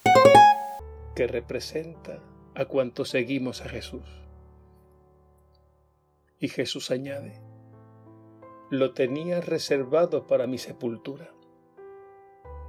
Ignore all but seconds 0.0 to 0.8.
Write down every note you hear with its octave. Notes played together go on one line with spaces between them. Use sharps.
F#5
C5
C#5
G#5